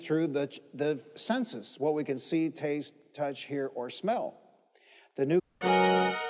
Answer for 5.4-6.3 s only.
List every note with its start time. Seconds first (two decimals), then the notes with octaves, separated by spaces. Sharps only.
5.64 C#2 F#3 A#4 B4 D#5 F#5 G#5